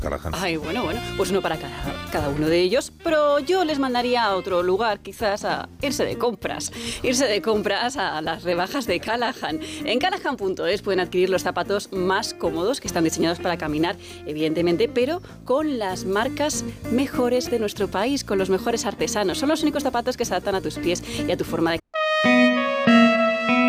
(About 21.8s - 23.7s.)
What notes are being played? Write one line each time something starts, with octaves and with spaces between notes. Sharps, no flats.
D#5
B3
C#5
A#3 E5
E5
B3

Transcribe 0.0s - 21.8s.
Callahan. Ay, bueno, bueno, pues no para cada, cada uno de ellos, pero yo les mandaría a otro lugar, quizás a irse de compras. Irse de compras a las rebajas de Callahan. En callahan.es pueden adquirir los zapatos más cómodos que están diseñados para caminar, evidentemente, pero con las marcas mejores de nuestro país, con los mejores artesanos. Son los únicos zapatos que se adaptan a tus pies y a tu forma de